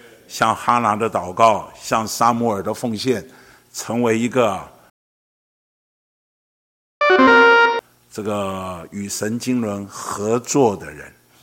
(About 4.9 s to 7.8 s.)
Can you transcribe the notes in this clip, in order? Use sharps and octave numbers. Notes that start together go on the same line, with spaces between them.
D5
F#4
C4
A#4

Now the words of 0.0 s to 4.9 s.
像哈拿的祷告，像沙摩尔的奉献，成为一个